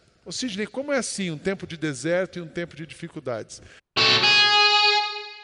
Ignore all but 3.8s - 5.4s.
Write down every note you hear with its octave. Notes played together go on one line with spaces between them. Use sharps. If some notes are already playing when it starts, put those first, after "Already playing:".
F#3 A4
G#4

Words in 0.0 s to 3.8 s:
Ou seja, como é assim, um tempo de deserto e um tempo de dificuldades?